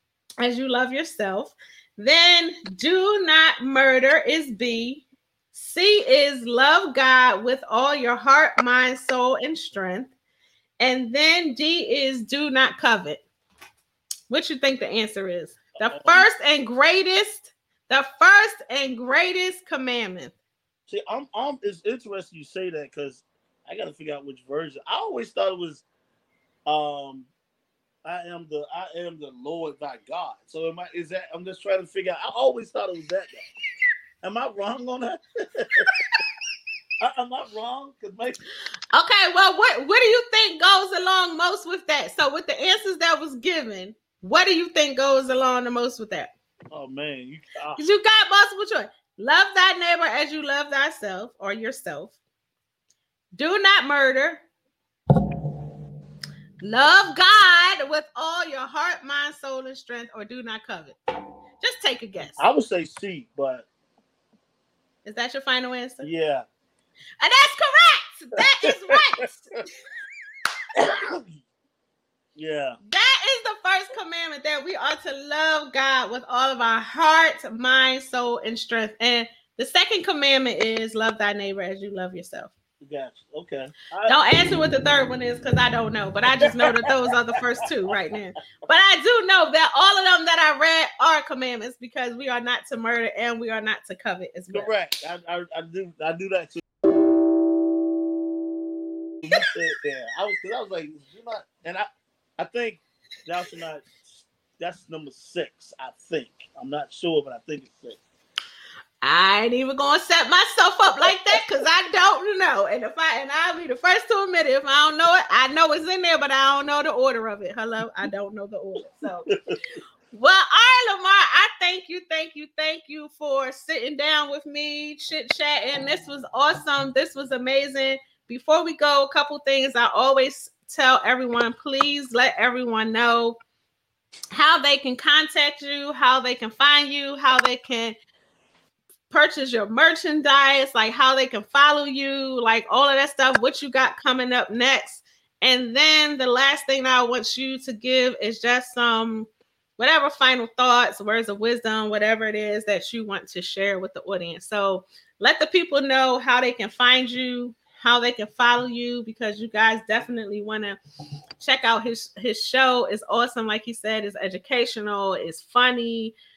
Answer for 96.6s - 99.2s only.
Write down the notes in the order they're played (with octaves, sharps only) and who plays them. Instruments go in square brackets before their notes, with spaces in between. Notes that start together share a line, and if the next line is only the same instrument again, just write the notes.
[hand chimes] E4 G4 D5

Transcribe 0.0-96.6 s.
as you love yourself. Then do not murder is B. C is love God with all your heart, mind, soul, and strength. And then D is do not covet. What you think the answer is? The first and greatest, the first and greatest commandment. See, I'm, I'm. It's interesting you say that because I got to figure out which version. I always thought it was, um, I am the I am the Lord thy God. So am I? Is that? I'm just trying to figure out. I always thought it was that guy. Am I wrong on that? I, am I wrong? Maybe Okay, well, what what do you think goes along most with that? So, with the answers that was given, what do you think goes along the most with that? oh man, you uh, you got multiple choice. Love thy neighbor as you love thyself or yourself. Do not murder. Love God with all your heart, mind, soul, and strength, or do not covet. Just take a guess. I would say C, but Is that your final answer? yeah. And that's correct. That is right. yeah. That is the first commandment that we are to love God with all of our heart, mind, soul, and strength. And the second commandment is love thy neighbor as you love yourself. Gotcha. Okay. I, Don't answer what the third one is because I don't know, but I just know that those are the first two right now. But I do know that all of them that I read are commandments because we are not to murder and we are not to covet as well. Correct. I, I, I do I do that too.